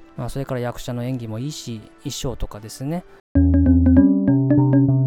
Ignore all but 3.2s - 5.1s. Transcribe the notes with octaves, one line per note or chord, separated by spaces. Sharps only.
E2 C#4
C#4
E2 C4
C4
G3 C#4
C3 C#4
D4
C3
C#4
C3